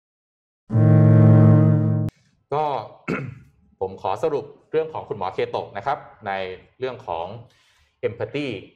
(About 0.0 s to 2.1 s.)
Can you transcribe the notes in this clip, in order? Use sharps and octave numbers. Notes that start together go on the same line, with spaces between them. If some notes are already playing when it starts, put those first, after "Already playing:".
A2 D#3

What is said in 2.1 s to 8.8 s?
ก็ผมขอสรุป เรื่องของคุณหมอเคโตะนะครับ ในเรื่องของ empathy